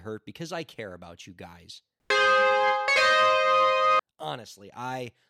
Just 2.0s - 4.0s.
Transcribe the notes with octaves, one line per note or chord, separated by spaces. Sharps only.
G#4 C5
C#5
C5 D#5